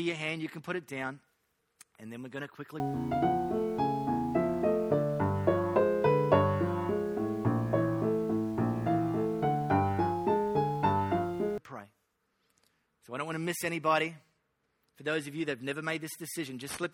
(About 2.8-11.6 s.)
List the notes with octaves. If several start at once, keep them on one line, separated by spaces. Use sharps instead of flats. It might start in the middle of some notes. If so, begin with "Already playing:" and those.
Already playing: C#3 F#5
E2
F5
F3 F#5
A3
C#3 G#5
E2 G#5
F3 E5
A3 D#5
D3 D5
G2
F3 C#5
G#3 C5
D3 B4
G2 C#5
F3
G#3
A2
A#1
E3 C#5
A3
A2
A#1
E3 F5
A3
D3 F#5
G2 G5
F3 G#5
G#3 A5
D3 G#5
G2 A5
F3 F5
G#3